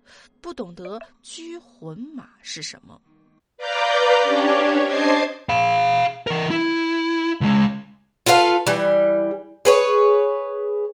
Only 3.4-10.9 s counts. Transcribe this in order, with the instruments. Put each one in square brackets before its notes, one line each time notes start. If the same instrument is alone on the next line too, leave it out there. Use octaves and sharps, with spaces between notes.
[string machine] B4 D5 F5 A#5 D6 G6
C#4 D4 G4 C#5
C5 D#5 A5 D6 G#6 C7
[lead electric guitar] F5 B5
E3 A#4
E4
C#2 G#3
[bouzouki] F4 A4 B4 F5
E3 G3
G#4 B4 C#5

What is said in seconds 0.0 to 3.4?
不懂得拘魂马是什么。